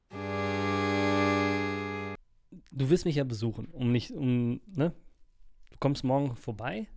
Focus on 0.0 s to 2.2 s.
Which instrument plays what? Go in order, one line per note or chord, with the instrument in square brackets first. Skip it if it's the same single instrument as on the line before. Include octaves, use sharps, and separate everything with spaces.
[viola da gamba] G2 D4 G#4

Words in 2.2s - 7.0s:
du wirst mich ja besuchen, um nicht, um, ne? Du kommst morgen vorbei.